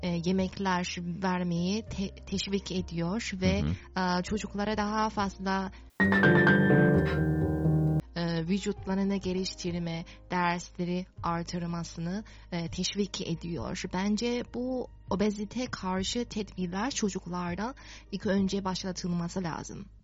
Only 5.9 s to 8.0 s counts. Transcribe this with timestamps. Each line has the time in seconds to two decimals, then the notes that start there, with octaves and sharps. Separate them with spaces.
6.00 G2 A#6
6.12 A6
6.23 D3 F3 G6
6.35 A6
6.47 G2 G6
6.70 D3 F3
6.94 D#2
7.17 D#3
7.41 D#2
7.65 D#3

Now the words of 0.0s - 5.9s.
yemekler vermeyi te- teşvik ediyor ve hı hı. Çocuklara daha fazla